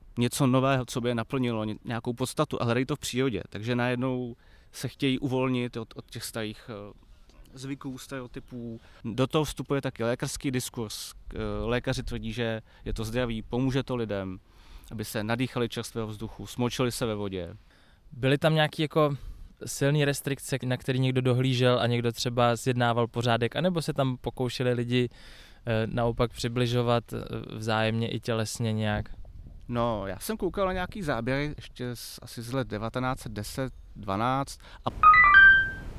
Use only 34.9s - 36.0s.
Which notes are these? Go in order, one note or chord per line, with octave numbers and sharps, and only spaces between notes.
D#6
B6
D6
G6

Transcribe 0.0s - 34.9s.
něco nového, co by je naplnilo, nějakou podstatu a hledají to v přírodě. Takže najednou se chtějí uvolnit od, od těch starých eh, zvyků, stereotypů. Do toho vstupuje taky lékařský diskurs. Eh, lékaři tvrdí, že je to zdraví, pomůže to lidem, aby se nadýchali čerstvého vzduchu, smočili se ve vodě. Byly tam nějaké jako silné restrikce, na který někdo dohlížel a někdo třeba zjednával pořádek, anebo se tam pokoušeli lidi eh, naopak přibližovat vzájemně i tělesně nějak? No, já jsem koukal na nějaký záběry ještě z, asi z let 1910, 12 a